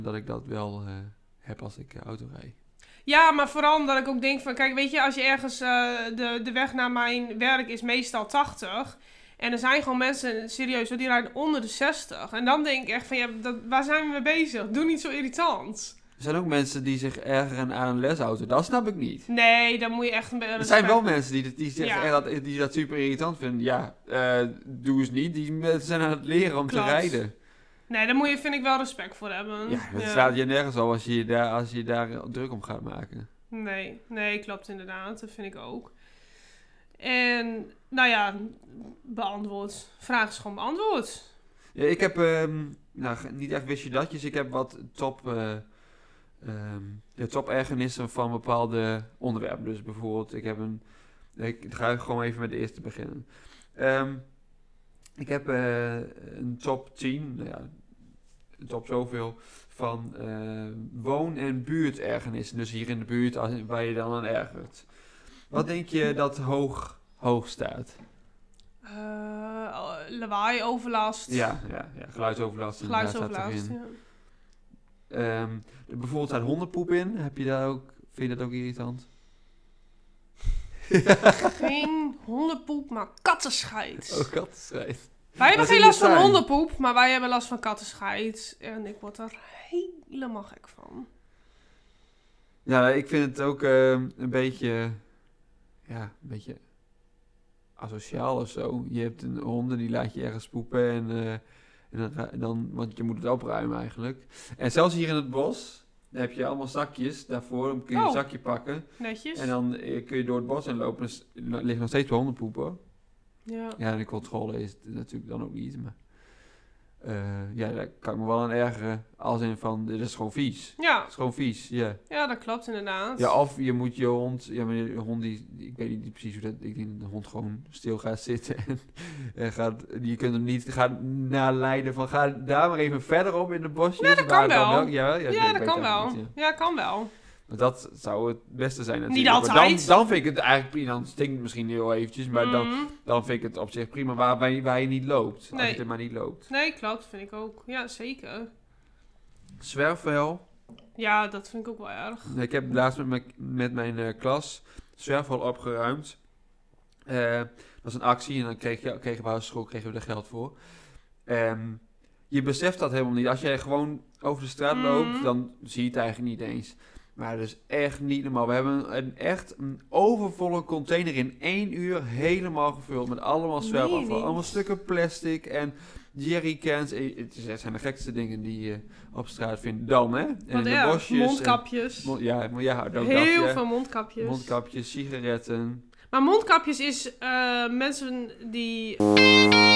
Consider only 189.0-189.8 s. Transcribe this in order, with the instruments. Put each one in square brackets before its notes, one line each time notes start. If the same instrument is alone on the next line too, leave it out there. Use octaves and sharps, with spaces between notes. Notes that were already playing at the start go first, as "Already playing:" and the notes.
Already playing: [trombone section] G#2
[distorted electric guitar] C5
A#4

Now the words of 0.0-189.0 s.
dat ik dat wel eh, heb als ik eh, auto rijd. Ja, maar vooral omdat ik ook denk van, kijk, weet je, als je ergens, eh, de, de weg naar mijn werk is meestal 80. En er zijn gewoon mensen, serieus, die rijden onder de 60. En dan denk ik echt van, ja, dat, waar zijn we mee bezig? Doe niet zo irritant. Er zijn ook mensen die zich ergeren aan een lesauto. Dat snap ik niet. Nee, dan moet je echt een. Er zijn wel mensen die, die, zeggen Ja. dat, die dat super irritant vinden. Ja, eh, doe eens niet. Die mensen zijn aan het leren om Klopt. te rijden. Nee, daar moet je, vind ik, wel respect voor hebben. Ja, dat staat je nergens al als je daar, als je daar druk om gaat maken. Nee, nee, klopt inderdaad. Dat vind ik ook. En, nou ja, beantwoord. Vraag is gewoon beantwoord. Ja, ik heb ehm, nou, niet echt wist je datjes. Ik heb wat top, ja, top ergernissen van bepaalde onderwerpen. Dus bijvoorbeeld, ik heb een. Ik ga gewoon even met de eerste beginnen. Ehm, ik heb eh, een top 10, nou ja, top zoveel, van eh, woon- en buurtergernissen. Dus hier in de buurt waar je dan aan ergert. Wat denk je dat hoog, hoog staat? Eh, lawaai, overlast. Ja, ja, ja geluidsoverlast. Geluidsoverlast, ja. Ehm, bijvoorbeeld staat hondenpoep in. Heb je daar ook, vind je dat ook irritant? Geen hondenpoep, maar kattenscheid. Oh, kattenstrijd. wij hebben dat geen last van hondenpoep, maar wij hebben last van kattenscheid. En ik word er helemaal gek van. Ja, ik vind het ook ehm, een beetje, ja, een beetje asociaal of zo. Je hebt een honden, die laat je ergens poepen en, eh, en dan, dan, want je moet het opruimen eigenlijk. En zelfs hier in het bos, dan heb je allemaal zakjes daarvoor, dan kun je Oh. een zakje pakken. Netjes. En dan eh, kun je door het bos heen lopen, er ligt nog steeds wel hondenpoep hoor. Ja. Ja, en de controle is het natuurlijk dan ook niet. Maar eh, ja, daar kan ik me wel aan ergeren. Als in van, dit is gewoon vies. Ja. Het is gewoon vies, ja. ja, dat klopt inderdaad. Ja, of je moet je hond... Ja, maar je hond die... Ik weet niet precies hoe dat... Ik denk dat de hond gewoon stil gaat zitten en, en gaat... Je kunt hem niet gaan naleiden van... Ga daar maar even verder op in de bosjes. Ja, dat kan dan wel. Ja, ja, dat kan wel. niet, ja. Ja, kan wel. Dat zou het beste zijn natuurlijk. Altijd. Dan, dan vind ik het eigenlijk prima. Dan stinkt het misschien heel eventjes. Maar dan, Mhm. dan vind ik het op zich prima waar, waar, je, waar je niet loopt. Als Nee. het er maar niet loopt. Nee, klopt, vind ik ook. Ja, zeker. Zwerfvuil. Ja, dat vind ik ook wel erg. Ik heb laatst met mijn, met mijn eh, klas zwerfvuil opgeruimd. Eh, dat was een actie en dan kreeg je, kregen we uit school kregen we er geld voor. Ehm, je beseft dat helemaal niet. Als jij gewoon over de straat loopt, dan zie je het eigenlijk niet eens. Maar dat is echt niet normaal. We hebben een, echt een overvolle container in één uur helemaal gevuld met allemaal zwerfafval. Allemaal stukken plastic en jerrycans. Eh, Het zijn de gekste dingen die je op straat vindt. Dan, hè? En in de bosjes. en- Mondkapjes. Mond- ja, ja, Heel veel mondkapjes. Mondkapjes, sigaretten. Maar mondkapjes is, eh, mensen die